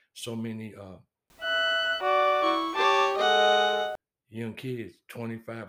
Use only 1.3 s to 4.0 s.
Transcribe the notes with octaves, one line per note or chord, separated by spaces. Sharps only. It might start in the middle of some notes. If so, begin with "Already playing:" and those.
E5 F#6
F#4 D5
E4 C#6
G4 C#5 A5 D6
G#3 A4 D#5 F#5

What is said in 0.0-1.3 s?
so many uh,